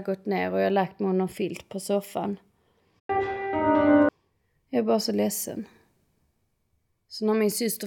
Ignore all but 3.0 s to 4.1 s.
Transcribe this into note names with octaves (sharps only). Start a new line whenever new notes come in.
G4
D#4
D4
D4
C4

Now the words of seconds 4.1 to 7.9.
Jag är bara så ledsen. Så när min syster